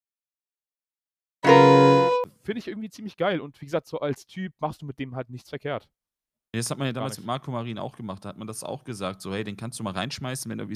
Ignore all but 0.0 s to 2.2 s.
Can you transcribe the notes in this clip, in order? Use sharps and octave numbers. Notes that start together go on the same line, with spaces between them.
C#3 F#3 F4 A#4 B4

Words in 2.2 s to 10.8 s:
Finde ich irgendwie ziemlich geil und wie gesagt, so als Typ machst du mit dem halt nichts verkehrt. Das hat man ja Gar damals mit nichts. Marco Marin auch gemacht. Da hat man das auch gesagt, so: „Hey, den kannst du mal reinschmeißen, wenn irgendwie